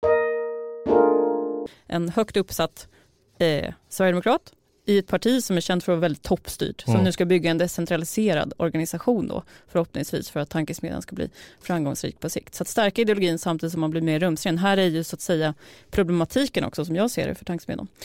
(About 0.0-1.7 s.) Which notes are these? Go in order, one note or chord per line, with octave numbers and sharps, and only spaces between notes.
A#4 D#5
A3 D4 D#4 F4 G#4 A#4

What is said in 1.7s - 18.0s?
en högt uppsatt eh, sverigedemokrat i ett parti som är känt för att vara väldigt toppstyrt, som mm. nu ska bygga en decentraliserad organisation då, förhoppningsvis för att tankesmedjan ska bli framgångsrik på sikt. Så att stärka ideologin samtidigt som man blir mer rumsren. Här är ju så att säga problematiken också som jag ser det för tankesmedjan.